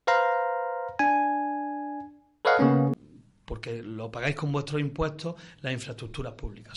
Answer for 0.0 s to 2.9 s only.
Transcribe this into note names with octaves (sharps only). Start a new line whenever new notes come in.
B4 C5 F5 A#5
D4 G#5
A4 B4 C#5 D#5 F5 F#5
C#3 A#3 B3 C#4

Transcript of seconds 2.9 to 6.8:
porque lo pagáis con vuestros impuestos, las infraestructuras públicas.